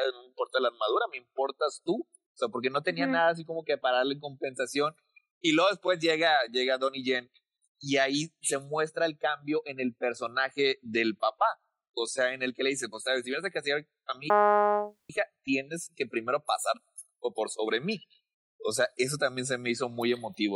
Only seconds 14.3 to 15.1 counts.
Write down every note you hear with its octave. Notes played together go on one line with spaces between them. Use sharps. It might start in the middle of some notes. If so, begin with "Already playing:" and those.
Already playing: G#3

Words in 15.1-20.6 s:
hija, tienes que primero pasar o por sobre mí. O sea, eso también se me hizo muy emotivo.